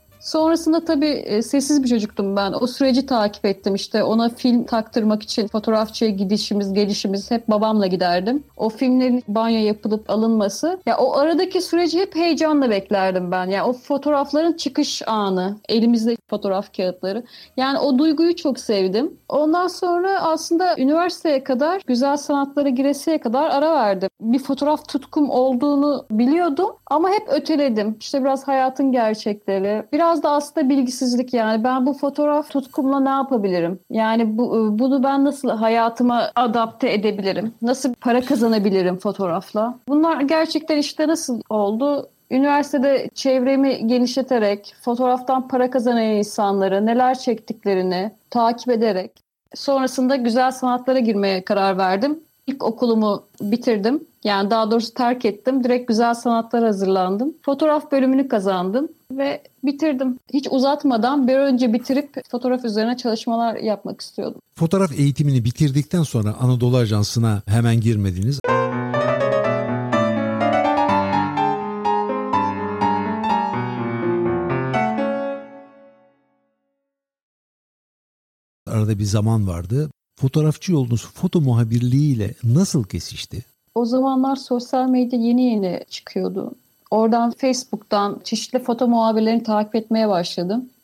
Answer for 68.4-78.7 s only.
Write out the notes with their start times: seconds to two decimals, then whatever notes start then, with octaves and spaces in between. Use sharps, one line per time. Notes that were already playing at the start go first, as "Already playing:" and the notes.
68.44 B4
68.47 B2 A#4 C5
68.72 B2
68.94 C3 D5
69.01 D#5
69.08 D5 E5
69.20 G#3 C#5 D#5
69.32 C#5 D#5
69.44 B2 D5 E5
69.68 B2
69.92 A2 D5 E5
70.16 C#4
70.41 D4 D#5 F5
70.53 E5 F#5
70.64 D4 G5 A5
70.77 G#5 A#5
70.88 G2 A5 B5
71.13 D3 G#5 A#5
71.37 G#3 G5 A5
71.61 G#3
71.85 G#3 G#5 A#5
72.09 C4
72.33 G2 A5 B5
72.57 G#3
72.81 G2 G#5 A#5
73.05 A3
73.24 A5
73.29 G3 G#5 A#5
73.53 B2
73.78 A#2
74.02 F3
74.26 E2
74.50 C3
74.74 A3 E5 F#5
74.98 C#4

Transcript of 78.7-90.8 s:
Arada bir zaman vardı. Fotoğrafçı yolunuz foto muhabirliğiyle nasıl kesişti? O zamanlar sosyal medya yeni yeni çıkıyordu. Oradan Facebook'tan çeşitli foto muhabirlerini takip etmeye başladım.